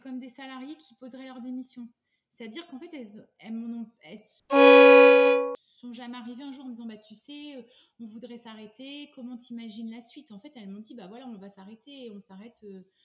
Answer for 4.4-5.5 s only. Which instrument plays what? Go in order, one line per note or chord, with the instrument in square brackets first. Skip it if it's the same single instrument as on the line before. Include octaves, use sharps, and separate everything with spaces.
[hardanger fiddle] C#4 B4